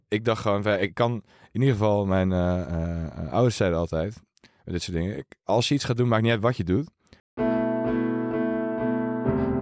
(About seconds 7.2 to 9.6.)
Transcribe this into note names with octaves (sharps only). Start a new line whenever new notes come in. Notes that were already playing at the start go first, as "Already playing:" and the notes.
B2 A3 E4
B2 A3 E4
B2 A3 E4
B2 A3 E4
E1 D2 C3 G3